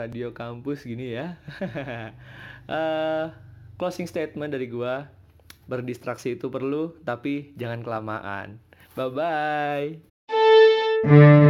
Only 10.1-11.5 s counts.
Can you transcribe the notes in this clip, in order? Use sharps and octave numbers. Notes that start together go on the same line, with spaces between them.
A4
D3